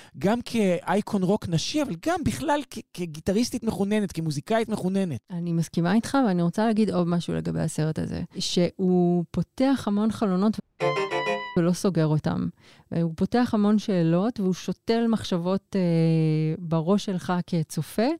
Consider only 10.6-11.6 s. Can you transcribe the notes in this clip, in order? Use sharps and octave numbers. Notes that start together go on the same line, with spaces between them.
D3 F3 C6
D#3 G3
D3 F3 B5
F3 G#3